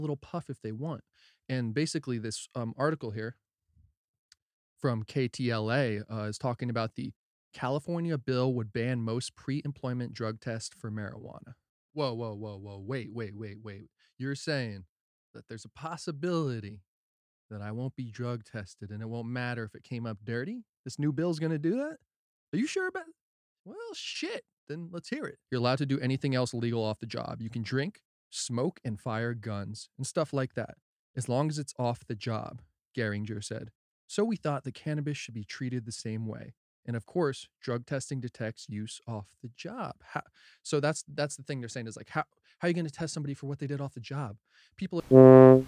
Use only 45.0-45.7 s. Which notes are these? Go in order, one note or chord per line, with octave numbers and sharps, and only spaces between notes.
C3